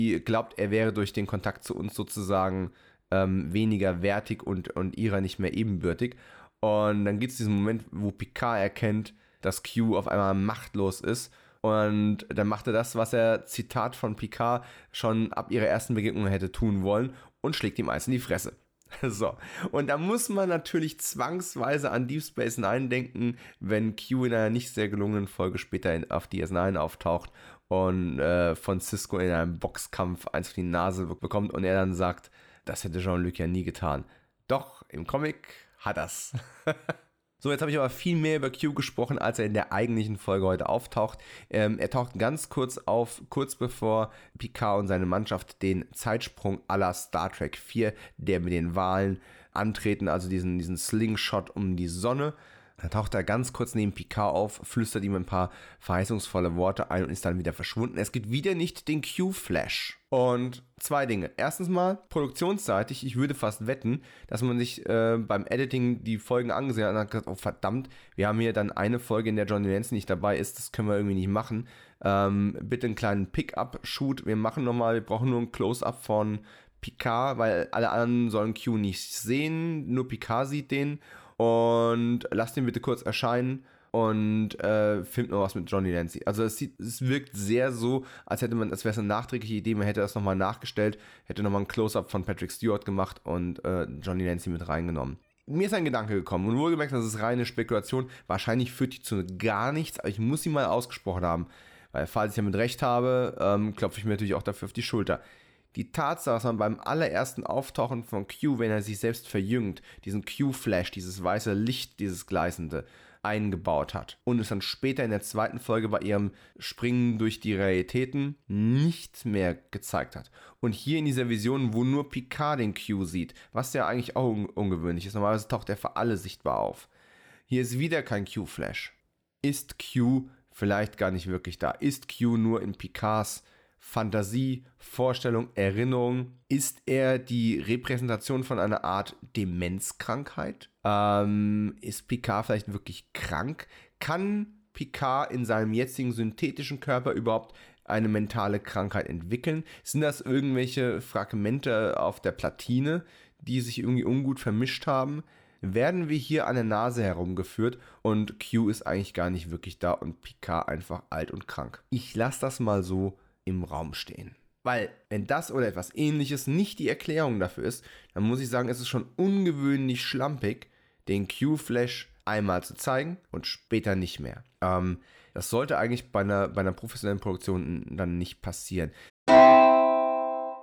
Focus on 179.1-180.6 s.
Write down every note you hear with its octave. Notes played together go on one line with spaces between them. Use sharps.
C4 E4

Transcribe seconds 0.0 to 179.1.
glaubt, er wäre durch den Kontakt zu uns sozusagen ähm, weniger wertig und, und ihrer nicht mehr ebenbürtig. Und dann gibt es diesen Moment, wo Picard erkennt, dass Q auf einmal machtlos ist. Und dann macht er das, was er, Zitat von Picard, schon ab ihrer ersten Begegnung hätte tun wollen und schlägt ihm eins in die Fresse. So, und da muss man natürlich zwangsweise an Deep Space Nine denken, wenn Q in einer nicht sehr gelungenen Folge später auf DS9 auftaucht und äh, von Cisco in einem Boxkampf eins auf die Nase bekommt und er dann sagt, das hätte Jean-Luc ja nie getan. Doch, im Comic hat das. So, jetzt habe ich aber viel mehr über Q gesprochen, als er in der eigentlichen Folge heute auftaucht. Ähm, er taucht ganz kurz auf, kurz bevor Picard und seine Mannschaft den Zeitsprung aller Star Trek 4, der mit den Wahlen antreten, also diesen, diesen Slingshot um die Sonne. Dann taucht er ganz kurz neben Picard auf, flüstert ihm ein paar verheißungsvolle Worte ein und ist dann wieder verschwunden. Es gibt wieder nicht den Q-Flash. Und zwei Dinge. Erstens mal, produktionsseitig, ich würde fast wetten, dass man sich äh, beim Editing die Folgen angesehen hat und hat gesagt, oh verdammt, wir haben hier dann eine Folge, in der Johnny Lance nicht dabei ist, das können wir irgendwie nicht machen. Ähm, bitte einen kleinen Pick-up-Shoot, wir machen nochmal, wir brauchen nur ein Close-up von Picard, weil alle anderen sollen Q nicht sehen, nur Picard sieht den und lasst ihn bitte kurz erscheinen und äh, filmt noch was mit Johnny Lancy. Also es, sieht, es wirkt sehr so, als hätte man, als wäre es eine nachträgliche Idee, man hätte das nochmal nachgestellt, hätte nochmal ein Close-Up von Patrick Stewart gemacht und äh, Johnny Lancy mit reingenommen. Mir ist ein Gedanke gekommen und wohlgemerkt, das ist reine Spekulation. Wahrscheinlich führt die zu gar nichts, aber ich muss sie mal ausgesprochen haben. Weil falls ich damit recht habe, ähm, klopfe ich mir natürlich auch dafür auf die Schulter. Die Tatsache, dass man beim allerersten Auftauchen von Q, wenn er sich selbst verjüngt, diesen Q-Flash, dieses weiße Licht, dieses gleißende, eingebaut hat und es dann später in der zweiten Folge bei ihrem Springen durch die Realitäten nicht mehr gezeigt hat. Und hier in dieser Vision, wo nur Picard den Q sieht, was ja eigentlich auch un ungewöhnlich ist, normalerweise taucht er für alle sichtbar auf. Hier ist wieder kein Q-Flash. Ist Q vielleicht gar nicht wirklich da? Ist Q nur in Picards Fantasie, Vorstellung, Erinnerung? Ist er die Repräsentation von einer Art Demenzkrankheit? Ähm, ist Picard vielleicht wirklich krank? Kann Picard in seinem jetzigen synthetischen Körper überhaupt eine mentale Krankheit entwickeln? Sind das irgendwelche Fragmente auf der Platine, die sich irgendwie ungut vermischt haben? Werden wir hier an der Nase herumgeführt und Q ist eigentlich gar nicht wirklich da und Picard einfach alt und krank. Ich lasse das mal so im Raum stehen. Weil, wenn das oder etwas ähnliches nicht die Erklärung dafür ist, dann muss ich sagen, es ist schon ungewöhnlich schlampig, den Q-Flash einmal zu zeigen und später nicht mehr. Ähm, das sollte eigentlich bei einer, bei einer professionellen Produktion dann nicht passieren.